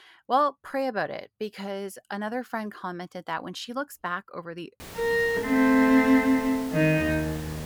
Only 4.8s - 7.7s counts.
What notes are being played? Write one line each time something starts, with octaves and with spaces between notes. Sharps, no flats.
A#4
A3 C4
D#3 D#4
D#2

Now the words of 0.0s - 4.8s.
Well, pray about it because another friend commented that when she looks back over the